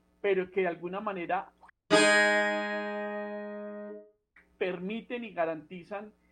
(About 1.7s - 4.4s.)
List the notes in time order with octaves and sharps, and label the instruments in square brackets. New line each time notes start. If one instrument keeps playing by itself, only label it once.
[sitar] G#3 D#4 G#4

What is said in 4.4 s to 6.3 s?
permiten y garantizan